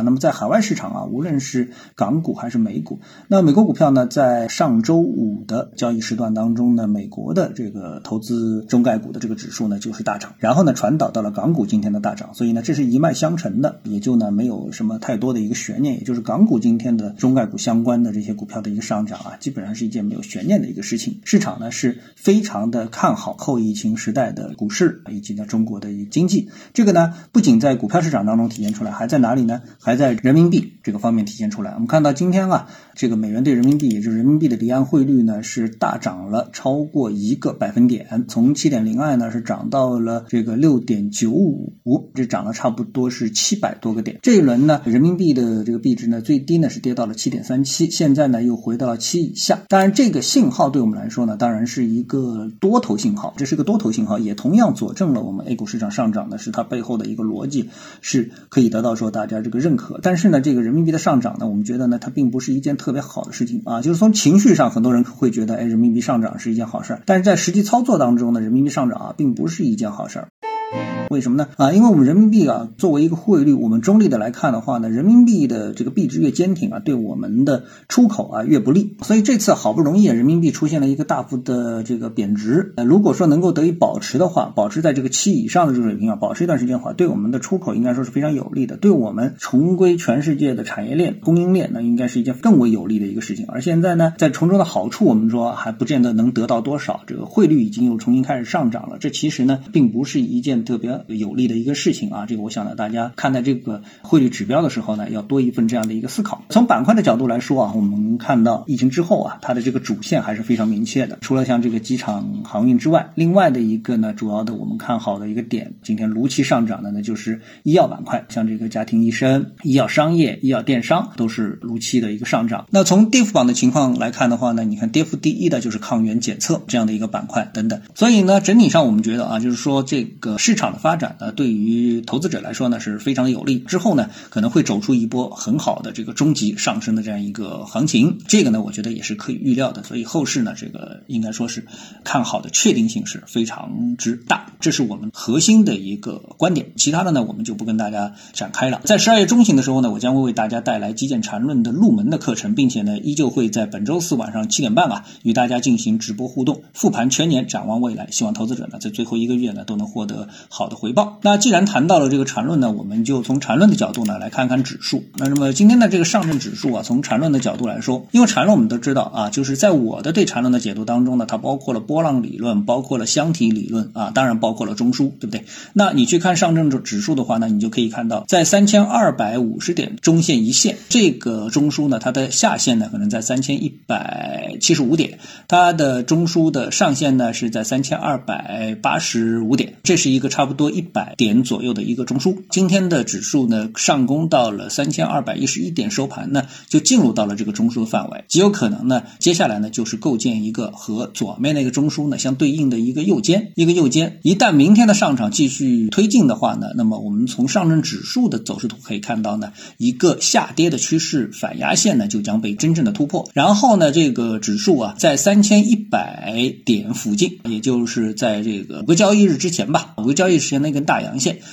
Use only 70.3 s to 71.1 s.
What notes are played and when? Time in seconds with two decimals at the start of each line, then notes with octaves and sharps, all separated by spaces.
70.43 A4
70.71 A#2 F3 C4 D#4 C5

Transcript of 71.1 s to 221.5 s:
为什么呢？啊，因为我们人民币啊，作为一个汇率，我们中立的来看的话呢，人民币的这个币值越坚挺啊，对我们的出口啊越不利。所以这次好不容易人民币出现了一个大幅的这个贬值，呃，如果说能够得以保持的话，保持在这个七以上的这个水平啊，保持一段时间的话，对我们的出口应该说是非常有利的，对我们重归全世界的产业链、供应链那。应该是一件更为有利的一个事情，而现在呢，在从中的好处，我们说还不见得能得到多少。这个汇率已经又重新开始上涨了，这其实呢，并不是一件特别有利的一个事情啊。这个我想呢，大家看待这个汇率指标的时候呢，要多一份这样的一个思考。从板块的角度来说啊，我们看到疫情之后啊，它的这个主线还是非常明确的。除了像这个机场航运之外，另外的一个呢，主要的我们看好的一个点，今天如期上涨的呢，就是医药板块，像这个家庭医生、医药商业、医药电商都是。如期的一个上涨。那从跌幅榜的情况来看的话呢，你看跌幅第一的就是抗原检测这样的一个板块等等。所以呢，整体上我们觉得啊，就是说这个市场的发展呢，对于投资者来说呢是非常有利。之后呢，可能会走出一波很好的这个中级上升的这样一个行情。这个呢，我觉得也是可以预料的。所以后市呢，这个应该说是看好的确定性是非常之大。这是我们核心的一个观点。其他的呢，我们就不跟大家展开了。在十二月中旬的时候呢，我将会为大家带来基建缠论。的入门的课程，并且呢，依旧会在本周四晚上七点半啊，与大家进行直播互动，复盘全年，展望未来。希望投资者呢，在最后一个月呢，都能获得好的回报。那既然谈到了这个缠论呢，我们就从缠论的角度呢，来看看指数。那那么今天的这个上证指数啊，从缠论的角度来说，因为缠论我们都知道啊，就是在我的对缠论的解读当中呢，它包括了波浪理论，包括了箱体理论啊，当然包括了中枢，对不对？那你去看上证指数的话呢，你就可以看到，在三千二百五十点中线一线这个。中枢呢，它的下限呢可能在三千一百七十五点，它的中枢的上限呢是在三千二百八十五点。这是一个差不多一百点左右的一个中枢。今天的指数呢上攻到了三千二百一十一点，收盘呢就进入到了这个中枢的范围，极有可能呢接下来呢就是构建一个和左面那个中枢呢相对应的一个右肩，一个右肩。一旦明天的上涨继续推进的话呢，那么我们从上证指数的走势图可以看到呢，一个下跌的趋势反压线呢就将被真正的突破，然后呢这个指数啊在三千一百点附近，也就是在这个五个交易日之前吧，五个交易日之前那根大阳线，